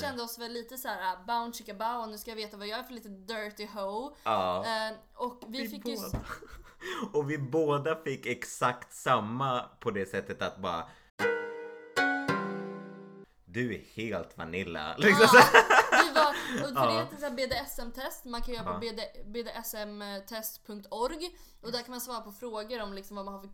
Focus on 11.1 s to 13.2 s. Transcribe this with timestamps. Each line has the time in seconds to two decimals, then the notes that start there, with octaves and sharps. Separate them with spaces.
11.19 D#4 G#4 A#4 B4
11.96 C#4 B4 D#5 F#5 G#5
12.28 E3 G3 F4 G4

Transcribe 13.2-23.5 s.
du är helt vanilla. Liksom så och för Ja. det här BDSM-test, man kan göra på Ja. BD, bdsmtest.org och där kan man svara på frågor om liksom vad man har för